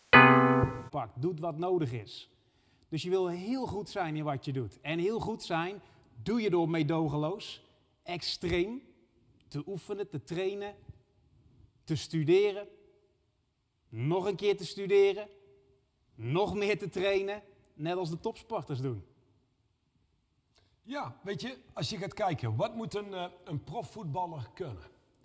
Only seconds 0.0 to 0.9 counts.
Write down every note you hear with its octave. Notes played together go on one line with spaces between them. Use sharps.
C3 B3 G#4 B4